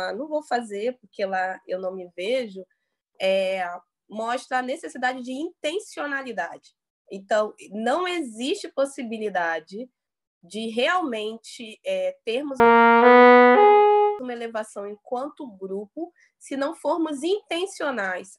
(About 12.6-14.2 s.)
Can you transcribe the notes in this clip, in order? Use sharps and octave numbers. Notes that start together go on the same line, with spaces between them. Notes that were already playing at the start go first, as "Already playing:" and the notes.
Already playing: A#3
B3
G#4